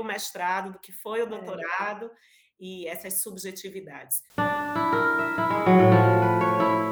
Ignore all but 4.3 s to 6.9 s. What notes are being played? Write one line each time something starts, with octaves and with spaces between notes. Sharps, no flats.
D4
E4
A#4
E5
E4
G#3
F#3
A2
F3
B4
C#5
E4